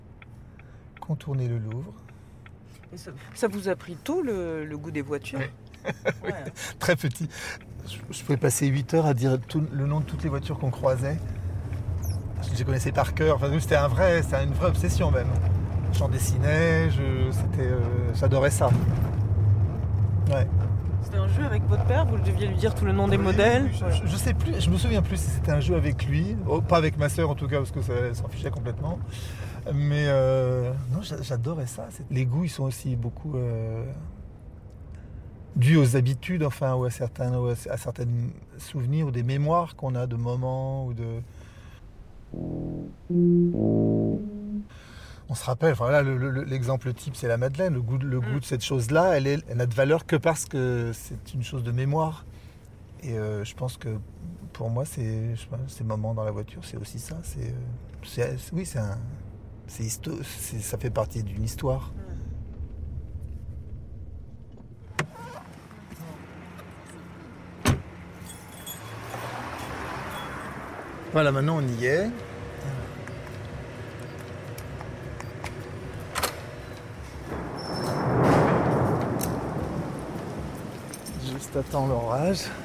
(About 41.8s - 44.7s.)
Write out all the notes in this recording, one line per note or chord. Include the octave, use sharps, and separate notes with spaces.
E1
F3
A1
G#3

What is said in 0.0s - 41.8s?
contourner le Louvre. Et ça, ça vous a pris tôt le, le goût des voitures Oui. Ouais. très petit. Je, pouvais passer 8 heures à dire tout- le nom de toutes les voitures qu'on croisait. Je les connaissais par cœur. Enfin, c'était un vrai, c'était une vraie obsession même. J'en dessinais, je, c'était, euh, j'adorais ça. Ouais. C'était un jeu avec votre père, vous deviez lui dire tout le nom des Oui, modèles Je, je- je sais plus, je me souviens plus si c'était un jeu avec lui, Oh, pas avec ma sœur en tout cas parce que ça s'en fichait complètement. Mais euh, non, j'a- j'adorais ça. Les goûts, ils sont aussi beaucoup euh, dus aux habitudes, enfin, ou à certains, ou à, à certains souvenirs ou des mémoires qu'on a de moments ou de